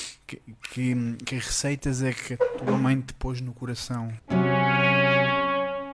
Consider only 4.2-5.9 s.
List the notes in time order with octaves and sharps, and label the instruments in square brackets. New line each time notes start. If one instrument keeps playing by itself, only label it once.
[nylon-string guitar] C3 F#3 [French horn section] C#4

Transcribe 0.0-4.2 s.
que, que, que receitas é que a tua mãe te pôs no coração?